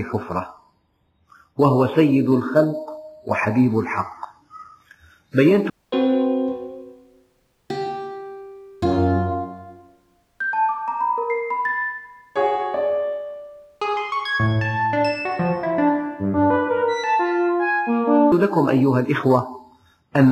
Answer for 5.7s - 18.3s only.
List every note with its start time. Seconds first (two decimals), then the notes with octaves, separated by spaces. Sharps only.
5.92 C4 F#4 B4 C5
7.70 G4
8.82 F#2 F4
10.40 G6
10.53 A5
10.69 D6
10.88 A#5
11.01 B5
11.18 A#4
11.30 C7
11.50 B5
11.65 A6
12.36 F#4 G#4 C#5
12.74 D5
13.81 G#4
13.97 C6
14.12 C#6
14.25 G#6
14.39 A2
14.61 A5
14.93 D4
15.04 E7
15.25 F#4
15.39 F3
15.63 E4
15.78 D4
16.19 G2
16.34 D4
16.50 B4
16.70 A#4
16.88 B6
17.04 A5
17.19 F4
17.59 G#5
17.87 A#3
18.07 D4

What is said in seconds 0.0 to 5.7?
حفرة وهو سيد الخلق وحبيب الحق. بينت